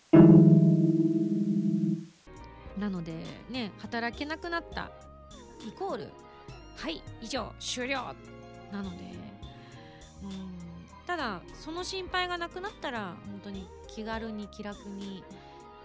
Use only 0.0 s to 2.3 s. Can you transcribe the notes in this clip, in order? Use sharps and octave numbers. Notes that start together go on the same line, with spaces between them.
D#3 F3 G3 G#3 D#4 E4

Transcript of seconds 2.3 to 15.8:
なのでね働けなくなった。イコールはい以上終了。なのでうんただその心配がなくなったら本当に気軽に気楽に